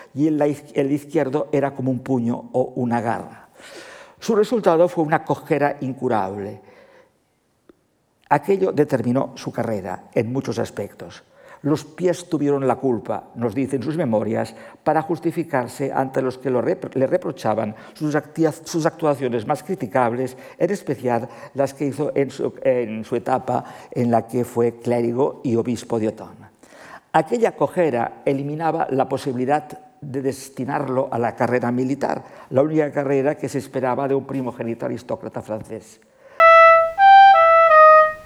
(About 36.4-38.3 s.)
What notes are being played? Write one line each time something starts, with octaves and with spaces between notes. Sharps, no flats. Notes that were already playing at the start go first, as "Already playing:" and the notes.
Already playing: E5
G5
E5
D#5